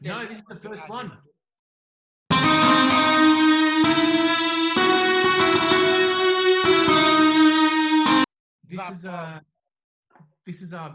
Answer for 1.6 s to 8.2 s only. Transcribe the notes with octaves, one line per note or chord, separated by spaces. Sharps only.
C4
D#4
B3
C4
D#4
E4
F#4
F#4
E4
E4
F#4
E4
D#4
C4